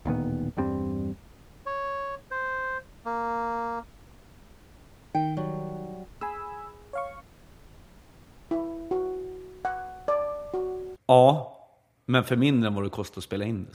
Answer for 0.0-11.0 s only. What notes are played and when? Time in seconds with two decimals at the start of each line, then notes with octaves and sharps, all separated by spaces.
0.05 D1 A#2 D#3 B3
0.57 E2 G2 G3 C4
1.66 C#5
2.31 C5
3.05 A#3
5.15 D#3 G5
5.37 F#3 G3
6.21 G#4 G#5 B5 E6
6.93 C#5 F5 C#6
8.51 E4
8.91 F#4
9.65 F#5
10.08 D5
10.54 F#4